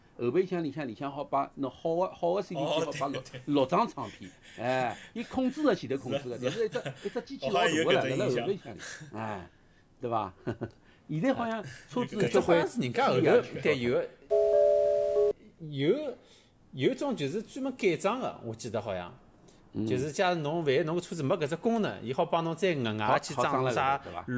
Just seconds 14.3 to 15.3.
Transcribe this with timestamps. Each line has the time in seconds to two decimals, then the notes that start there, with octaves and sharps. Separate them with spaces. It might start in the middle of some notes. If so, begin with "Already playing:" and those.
Already playing: G#4 D5 E5
14.53 D5
14.85 D5
15.16 G#4